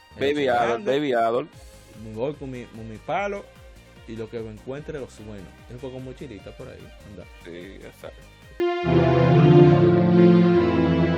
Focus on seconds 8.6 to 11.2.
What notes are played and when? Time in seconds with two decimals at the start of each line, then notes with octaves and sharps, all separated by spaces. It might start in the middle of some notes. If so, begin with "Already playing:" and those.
Already playing: F4
8.83 E2 C3 E3
9.25 F2 D3 F3
9.68 A2 F3
10.09 A2 F3 F4
10.52 F2 E3 E4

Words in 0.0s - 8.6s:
Baby Adol, Baby Adol. Me voy con mi, con mi palo y lo que me encuentre lo sueno. Es un poco mochilita por ahí, anda. Sí, exacto.